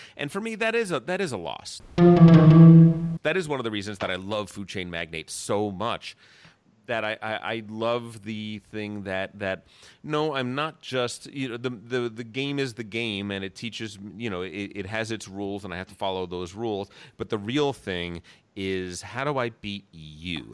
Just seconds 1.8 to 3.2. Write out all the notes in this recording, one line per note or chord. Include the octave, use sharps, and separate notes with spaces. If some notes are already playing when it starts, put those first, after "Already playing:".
F3
E3
E3
D#3
E3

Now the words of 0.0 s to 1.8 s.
And for me that is a that is a loss.